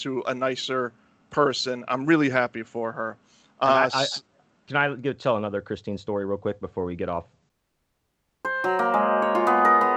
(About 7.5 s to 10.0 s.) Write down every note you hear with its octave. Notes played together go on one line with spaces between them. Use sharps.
C5
F#3
A#3
G#3
C#5
F4
B3
A#4
B3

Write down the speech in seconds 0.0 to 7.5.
to a nicer person. I'm really happy for her. Uh, I- I- Can I give, tell another Christine story real quick before we get off